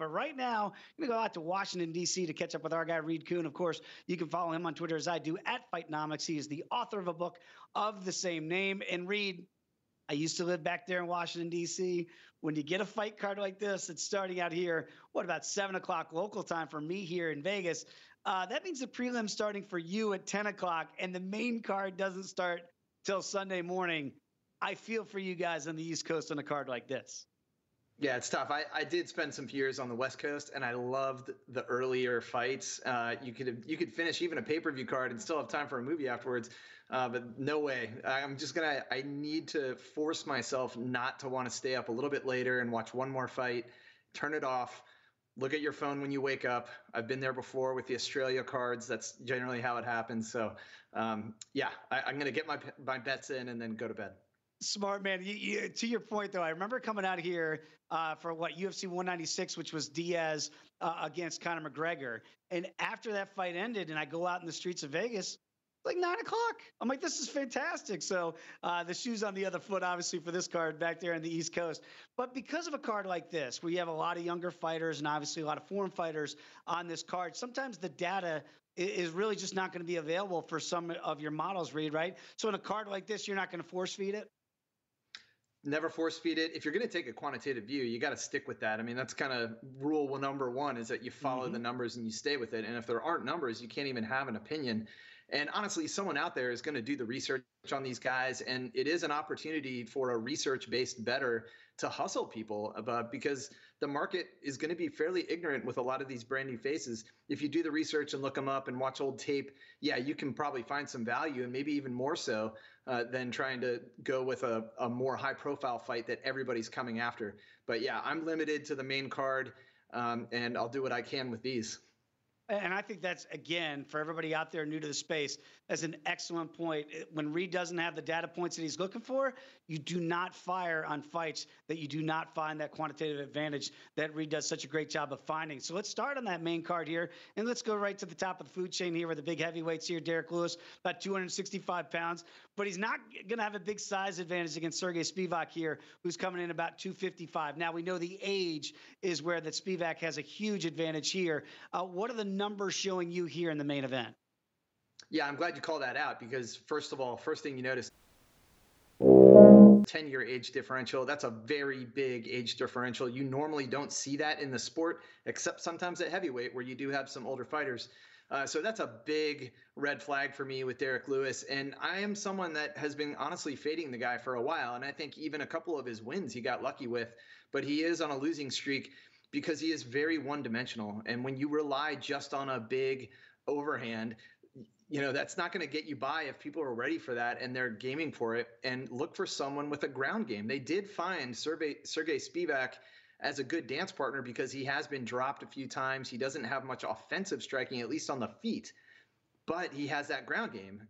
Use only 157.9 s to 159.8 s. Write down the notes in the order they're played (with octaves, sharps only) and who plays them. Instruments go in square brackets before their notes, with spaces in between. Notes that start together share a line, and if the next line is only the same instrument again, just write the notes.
[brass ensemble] C2
[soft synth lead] G#3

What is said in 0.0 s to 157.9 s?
But right now, I'm going to go out to Washington, D.C. to catch up with our guy, Reed Kuhn. Of course, you can follow him on Twitter as I do at Fightnomics. He is the author of a book of the same name. And Reed, I used to live back there in Washington, D.C. When you get a fight card like this, it's starting out here, what, about 7 o'clock local time for me here in Vegas. Uh, that means the prelim's starting for you at 10 o'clock, and the main card doesn't start till Sunday morning. I feel for you guys on the East Coast on a card like this. Yeah, it's tough. I, I did spend some years on the West Coast, and I loved the earlier fights. Uh, you could you could finish even a pay per view card and still have time for a movie afterwards. Uh, but no way. I'm just gonna. I need to force myself not to want to stay up a little bit later and watch one more fight. Turn it off. Look at your phone when you wake up. I've been there before with the Australia cards. That's generally how it happens. So, um, yeah, I, I'm gonna get my my bets in and then go to bed. Smart man. You, you, to your point, though, I remember coming out here uh, for what UFC 196, which was Diaz uh, against Conor McGregor, and after that fight ended, and I go out in the streets of Vegas, like nine o'clock. I'm like, this is fantastic. So uh, the shoes on the other foot, obviously, for this card back there on the East Coast. But because of a card like this, where you have a lot of younger fighters and obviously a lot of foreign fighters on this card, sometimes the data is really just not going to be available for some of your models, Reed, right? So in a card like this, you're not going to force feed it. never force feed it. If you're going to take a quantitative view, you got to stick with that. I mean, that's kind of rule number one is that you follow mm-hmm. the numbers and you stay with it. And if there aren't numbers, you can't even have an opinion. And honestly, someone out there is going to do the research on these guys, and it is an opportunity for a research-based better to hustle people about because the market is going to be fairly ignorant with a lot of these brand new faces. If you do the research and look them up and watch old tape, yeah, you can probably find some value, and maybe even more so uh, than trying to go with a, a more high-profile fight that everybody's coming after. But yeah, I'm limited to the main card, um, and I'll do what I can with these. And I think that's, again, for everybody out there new to the space, that's an excellent point. When Reed doesn't have the data points that he's looking for, you do not fire on fights that you do not find that quantitative advantage that Reed does such a great job of finding. So let's start on that main card here, and let's go right to the top of the food chain here with the big heavyweights here. Derrick Lewis, about 265 pounds, but he's not going to have a big size advantage against Sergey Spivak here, who's coming in about 255. Now, we know the age is where that Spivak has a huge advantage here. Uh, what are the numbers showing you here in the main event? Yeah, I'm glad you called that out because, first of all, first thing you notice